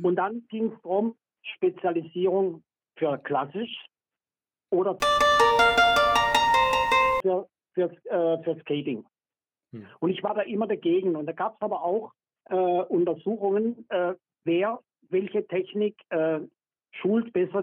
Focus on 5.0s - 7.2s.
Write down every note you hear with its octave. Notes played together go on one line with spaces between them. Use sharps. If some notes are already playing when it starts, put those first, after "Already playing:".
D5
D5
A#4
F5
F5
D5
A#5
A#5
C5
A#5
C5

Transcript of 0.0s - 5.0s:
Und dann ging es darum, Spezialisierung für klassisch oder